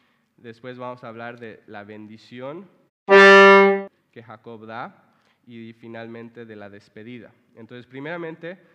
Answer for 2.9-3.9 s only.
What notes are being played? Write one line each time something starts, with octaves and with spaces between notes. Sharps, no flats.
G3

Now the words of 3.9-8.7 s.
que Jacob da y finalmente de la despedida. Entonces, primeramente,